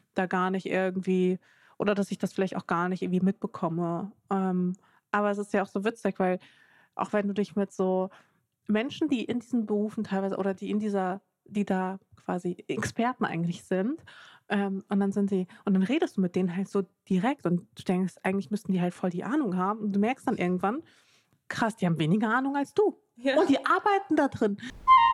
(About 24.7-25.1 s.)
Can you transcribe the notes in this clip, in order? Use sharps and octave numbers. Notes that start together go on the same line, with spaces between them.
C6
A#5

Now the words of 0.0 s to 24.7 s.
da gar nicht irgendwie oder dass ich das vielleicht auch gar nicht irgendwie mitbekomme. Ähm, aber es ist ja auch so witzig, weil auch wenn du dich mit so Menschen, die in diesen Berufen teilweise oder die in dieser die da quasi Experten eigentlich sind. Ähm, und dann sind sie, und dann redest du mit denen halt so direkt und du denkst, eigentlich müssten die halt voll die Ahnung haben. Und du merkst dann irgendwann, krass, die haben weniger Ahnung als du. Ja. Und die arbeiten da drin.